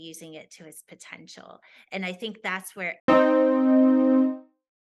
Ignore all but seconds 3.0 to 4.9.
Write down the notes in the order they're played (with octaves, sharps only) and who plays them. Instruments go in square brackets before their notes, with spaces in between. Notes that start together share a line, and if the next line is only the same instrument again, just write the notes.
[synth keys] C4 D#4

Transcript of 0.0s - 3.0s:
using it to its potential. And I think that's where